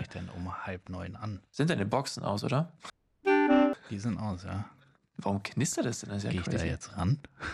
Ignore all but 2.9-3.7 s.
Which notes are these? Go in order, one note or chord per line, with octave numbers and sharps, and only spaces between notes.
D4 G4
C4 D4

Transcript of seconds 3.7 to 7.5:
Die sind aus, ja. Warum knistert das denn? Das ist ja Geh crazy. ich da jetzt ran?